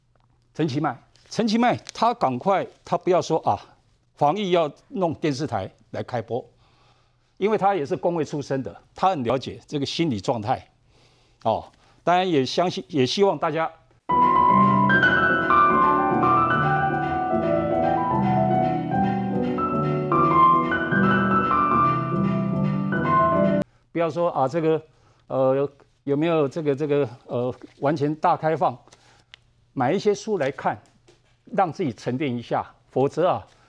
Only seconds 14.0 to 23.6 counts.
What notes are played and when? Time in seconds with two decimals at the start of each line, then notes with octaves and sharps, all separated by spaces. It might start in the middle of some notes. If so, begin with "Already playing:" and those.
14.09 F#3 B3 E4 B5
14.22 C6
14.35 B5
14.49 C3 G3 D4 C6
14.70 B5
14.89 F#3 C4 E4 G6
15.03 F#6
15.17 E6
15.29 F#3 C4 E4
15.50 D6
15.70 F#3 A3 D4 C6
15.83 A5
15.97 G5
16.09 B2 F#3 A3 E4 F#5
16.23 D6
16.37 E6
16.50 D3 F#3 A3 F#6
16.63 G5
16.76 G5
16.90 F#3 C4 E4 F#5
17.09 F#5
17.30 A2 E3 A3 C4 E5
17.43 D5
17.56 E5
17.71 E3 B3 E4 F#5
17.83 G5
17.97 B5
18.11 C3 E3 G3 A5
18.24 F#5
18.37 E5
18.50 E3 B3 D4 F#5
18.91 B2 G3 C4 G5
19.30 F#3 B3 D4
19.58 E6
19.71 D3 F#3 A3
20.11 E3 B3 E4 D6
20.31 C6
20.52 F#3 B3 E4
20.71 F#6
20.91 B2 G3 B3 E4 G6
21.03 E6
21.11 F#6
21.31 F#3 B3 D4 E6
21.51 D6
21.71 C3 E3 A3 D6
22.12 C3 E3 G3 C4 E4
22.51 D3 G3 D4
22.92 A2 E3 B3 E4 F#6
23.05 C6
23.19 E5
23.32 E3 G3 D4 D5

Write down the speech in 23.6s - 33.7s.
不要说啊，这个呃有没有这个这个呃完全大开放，买一些书来看。让自己沉淀一下，否则啊，